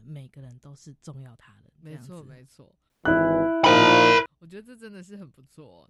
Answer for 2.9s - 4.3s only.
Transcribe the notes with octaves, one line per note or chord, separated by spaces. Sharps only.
G#1 E3 E4 F#6
A#2 F3 D#4 A#4 B5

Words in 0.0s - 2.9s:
每个人都是重要他人，没错，没错。